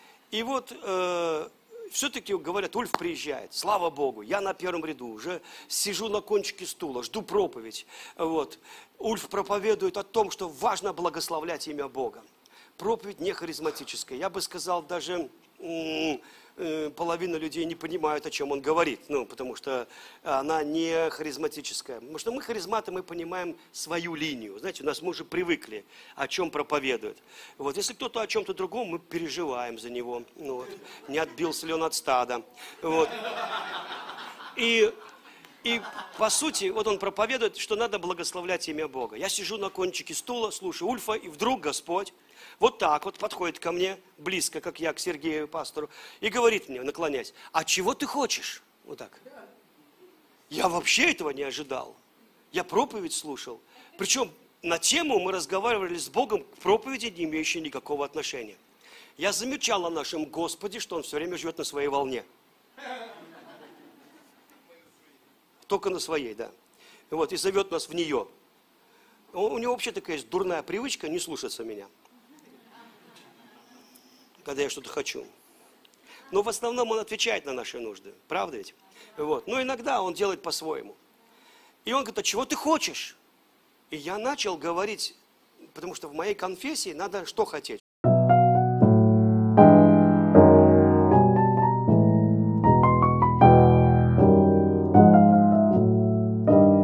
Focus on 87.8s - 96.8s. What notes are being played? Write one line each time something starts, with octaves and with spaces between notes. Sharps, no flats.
B2 F#3 E5
F5
F#5
A2 F#3
G2 E3 G#3 G5
F#2 D#3 G#3
B2 G3 G#5
A5
A5
A#5
A2 E3 G#3
E2 B2 G#3 A#5
C6
C#6
B5
E2 B2 G#3 G5
F#2 D#3 G3
G#2 F3 G#3 F#5
F5
F5
E5
F#3
A2
G2 D#3 G3 D#5